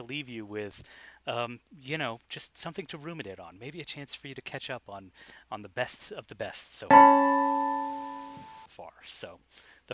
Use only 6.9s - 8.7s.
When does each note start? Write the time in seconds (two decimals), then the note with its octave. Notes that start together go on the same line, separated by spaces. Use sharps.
6.91 C#4 A5 B5